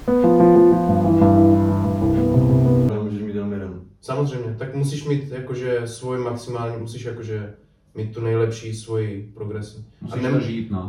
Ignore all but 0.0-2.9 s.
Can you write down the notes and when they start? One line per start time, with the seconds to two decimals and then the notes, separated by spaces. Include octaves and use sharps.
0.08 B3
0.24 F3
0.40 F3
0.56 F3
0.72 F3
0.88 G2
1.04 E3
1.21 G2
1.36 E4
1.53 E4
1.69 E3
1.85 G2
2.01 C2
2.17 B3
2.34 C3
2.49 C3
2.65 B3